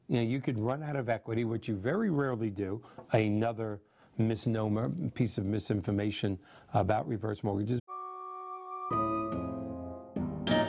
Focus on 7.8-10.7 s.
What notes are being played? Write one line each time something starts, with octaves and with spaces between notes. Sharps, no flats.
F#4 C#6 D6
D1 A2 C#3 E4 B5 D#6
F2 C3 F3 G#3
G#1 E2 G3 B3
F#2 A#2 D#4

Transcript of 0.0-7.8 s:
You know, you could run out of equity, which you very rarely do. Another misnomer, piece of misinformation about reverse mortgages.